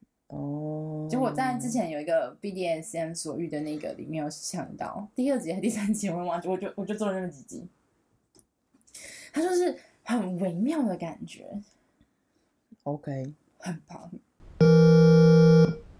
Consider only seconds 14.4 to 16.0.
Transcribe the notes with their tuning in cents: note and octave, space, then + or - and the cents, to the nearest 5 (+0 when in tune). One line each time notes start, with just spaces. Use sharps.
E3 +10 A#4 +0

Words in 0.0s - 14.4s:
哦，就我在之前有一个 BDSM 所遇的那个里面有想到第二集还是第三集，我忘记，我就我就做了那么几集，他就是很微妙的感觉。OK，很棒。